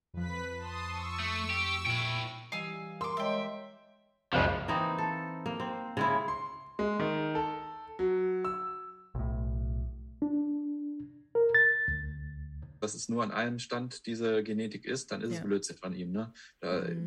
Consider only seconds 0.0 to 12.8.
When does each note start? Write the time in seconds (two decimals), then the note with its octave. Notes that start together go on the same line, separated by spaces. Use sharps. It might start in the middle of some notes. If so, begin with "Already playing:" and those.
0.14 F2 F3 B4 B6
0.56 A5 C6 D#6
0.87 C#6 E6
1.19 A3
1.50 G4
1.87 A#2 E4 G5
2.52 E3 G3 D#5 F5 G#5 E6
3.01 A#4 C6 D6 E6
3.17 G#3 C#5 D#5 E5 G5
4.33 C#2 F#2 C#3 F3 F#4 C5 D5
4.68 E3 A#3 C4 D#4
4.98 A4
5.46 A#3
5.60 C4
5.97 C#3 G#3 E4
6.28 C6
6.79 G#3
7.00 D#3
7.35 A4
7.99 F#3
8.45 E6
9.15 B1 A2
10.22 D4
11.35 A#4
11.55 A6
11.88 D2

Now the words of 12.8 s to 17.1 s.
dass es nur an einem Stand diese Genetik ist, dann ist ja. es Blödsinn von ihm. Ne? Da, mhm.